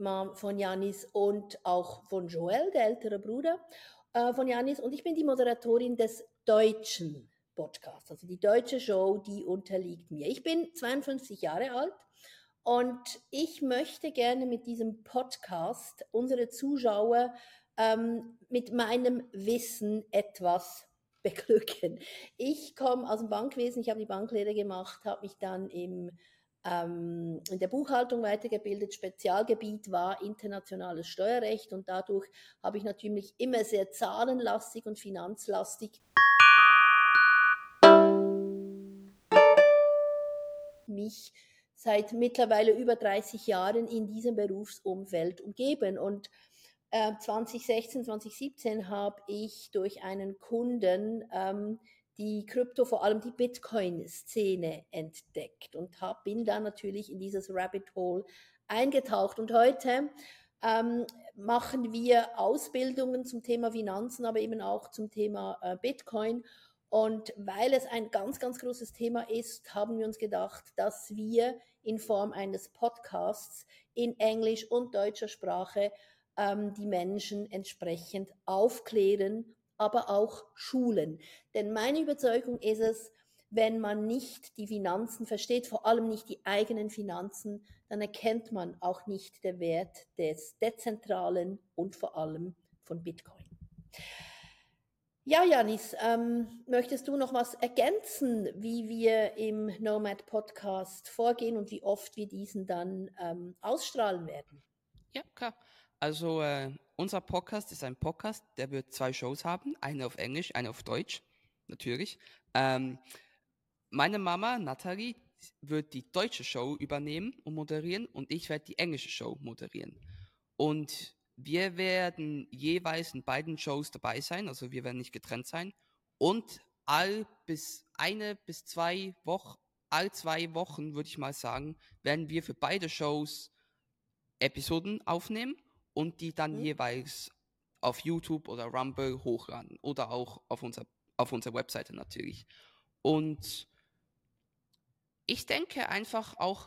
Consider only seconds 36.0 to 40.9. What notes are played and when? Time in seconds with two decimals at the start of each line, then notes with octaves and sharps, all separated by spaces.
36.17 C#6 G#6 A#6
36.39 D6 F#6 D7 D#7 F7 G7
36.58 D#6
37.15 F#6
37.83 G3 E4
39.32 A4 A#4 D5
39.57 D5